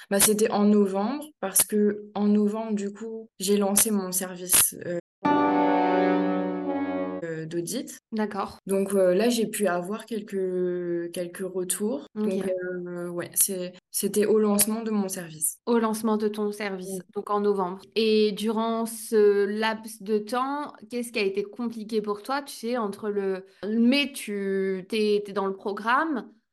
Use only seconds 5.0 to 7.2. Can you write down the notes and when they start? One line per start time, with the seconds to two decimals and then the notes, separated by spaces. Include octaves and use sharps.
5.25 G2 F#3 D4
6.64 F#2 C#4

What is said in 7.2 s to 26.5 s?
d'audit. D'accord. Donc là, j'ai pu avoir quelques, quelques retours. Donc, ouais, c'est c'était au lancement de mon service. Au lancement de ton service, donc en novembre. Et durant ce laps de temps, qu'est-ce qui a été compliqué pour toi, tu sais, entre le mais tu t'es, dans le programme, Mm.